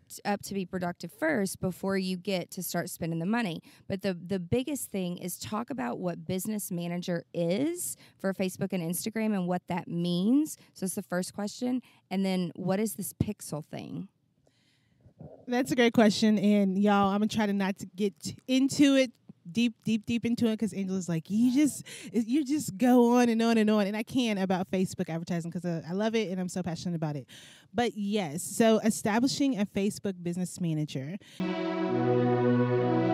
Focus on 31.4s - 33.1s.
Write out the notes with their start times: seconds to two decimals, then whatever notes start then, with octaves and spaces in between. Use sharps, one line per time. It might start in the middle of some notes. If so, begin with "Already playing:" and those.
Already playing: F#3 E4
31.84 B2 B3 F#4
32.74 F#3 E4